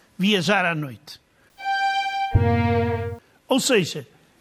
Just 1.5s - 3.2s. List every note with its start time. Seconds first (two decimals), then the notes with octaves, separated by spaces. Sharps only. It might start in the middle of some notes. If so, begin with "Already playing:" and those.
1.62 G5
2.35 F#2 A2 C3 A#3